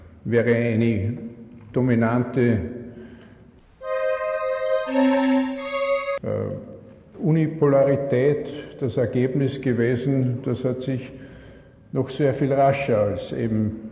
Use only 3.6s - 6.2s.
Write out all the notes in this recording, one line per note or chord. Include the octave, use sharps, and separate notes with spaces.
C5 D#5
C4 C#5 A5 A#5
C#5 C#6 D#6 C7